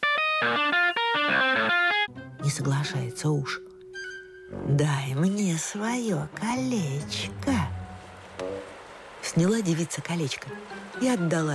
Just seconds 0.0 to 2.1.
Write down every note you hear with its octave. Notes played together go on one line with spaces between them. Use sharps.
D5
D#5
A#2
D4
F4
A#4
D4
C2
C4
A2
F4
G#4